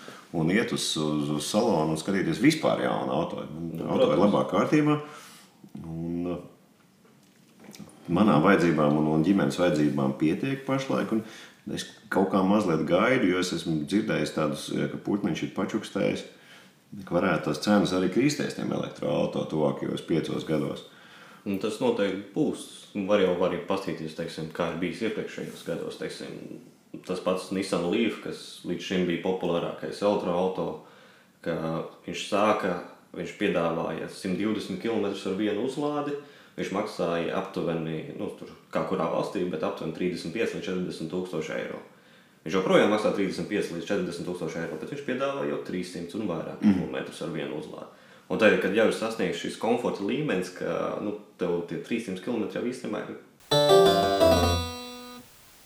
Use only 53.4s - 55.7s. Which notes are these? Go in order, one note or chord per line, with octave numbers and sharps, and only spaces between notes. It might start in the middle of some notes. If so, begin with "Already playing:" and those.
D3 A4
F3 G4
G2 F4
G2
F2 E4
B3
F2
B3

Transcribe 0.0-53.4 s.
un iet uz, uz, uz salonu un skatīties vispār jaunu auto. Man auto ir labā kārtībā. Un, manām vajadzībām un, un ģimenes vajadzībām pietiek pašlaik. un Es kaut kā mazliet gaidu, jo es esmu dzirdējis tādus, ka Putniņš ir pačukstējis, ka varētu tās cenas arī kristies tiem elektroautorātiem tuvākajos piecos gados. Un tas noteikti būs. Var jau arī paskatīties, teiksim, kā ir bijis iepriekšējos gados. Teiksim, tas pats Nissan Leaf, kas līdz šim bija populārākais elektroautorāts, ka viņš sāka, viņš piedāvāja 120 km ar vienu uzlādi. Viņš maksāja aptuveni, nu, tur, kā kurā valstī, bet aptuveni 35 līdz 40 tūkstoši eiro. Viņš joprojām maksā 35 līdz 40 tūkstoši eiro, bet viņš piedāvā jau 300 un vairāk mm. km ar vienu uzlādi. Un tagad, kad jau ir sasniegts šis komforta līmenis, ka nu, tev tie 300 km jau īstenībā ir